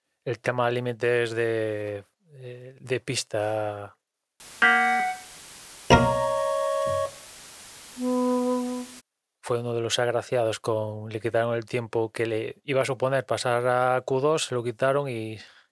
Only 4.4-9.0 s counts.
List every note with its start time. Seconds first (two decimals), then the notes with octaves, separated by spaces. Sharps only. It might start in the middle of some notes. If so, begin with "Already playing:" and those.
4.62 A#3 F#5 G6 B6
5.91 B1 A#3 A#4 C#5 D#5 A#5 C#6
7.97 B3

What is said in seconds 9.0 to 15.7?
fue uno de los agraciados con le quitaron el tiempo que le iba a suponer pasar a Q2, se lo quitaron y,